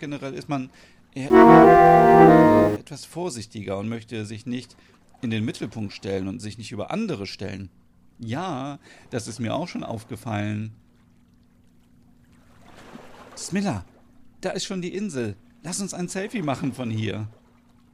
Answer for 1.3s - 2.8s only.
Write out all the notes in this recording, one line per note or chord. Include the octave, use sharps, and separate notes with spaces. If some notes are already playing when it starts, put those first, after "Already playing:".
A#3 E4 F#4
E3 E4 F#4
E3 F4 G4
E3
A#3
E3
E4
A#3 D#4 F4
G#2
E3